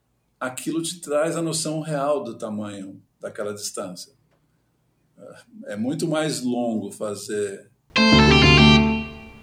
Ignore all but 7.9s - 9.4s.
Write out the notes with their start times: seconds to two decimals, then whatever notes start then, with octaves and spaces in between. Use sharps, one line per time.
7.97 A3 C5
8.12 D2
8.20 A4
8.28 C3 G4
8.43 D2 F4
8.58 A3 G4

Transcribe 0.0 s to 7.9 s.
aquilo te traz a noção real do tamanho daquela distância. É muito mais longo fazer